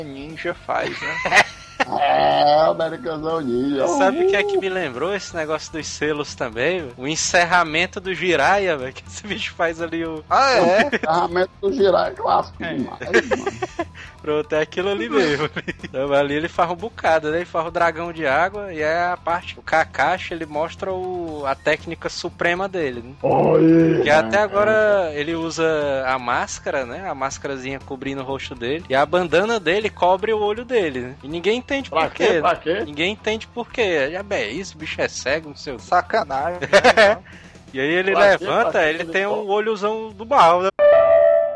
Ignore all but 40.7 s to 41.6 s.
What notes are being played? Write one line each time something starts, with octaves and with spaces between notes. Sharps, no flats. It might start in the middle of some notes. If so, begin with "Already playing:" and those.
D5
E5